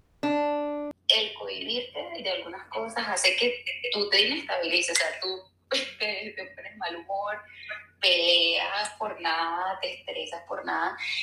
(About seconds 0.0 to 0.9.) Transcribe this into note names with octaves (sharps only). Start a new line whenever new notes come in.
D4